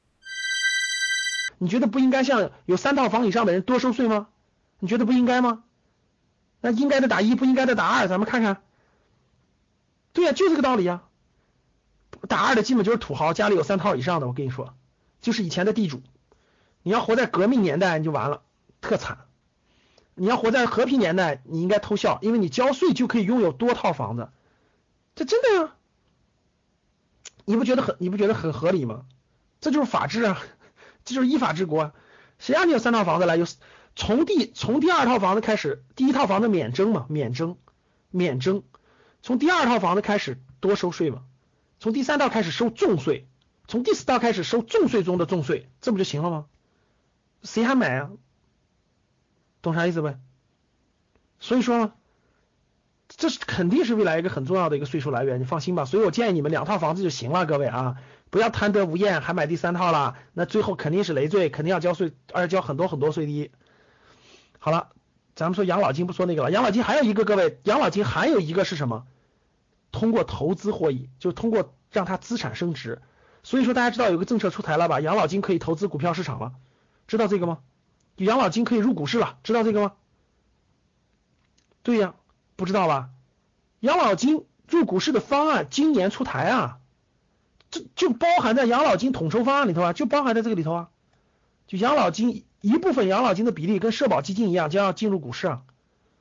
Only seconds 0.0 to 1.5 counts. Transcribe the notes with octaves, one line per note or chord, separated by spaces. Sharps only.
G6 B6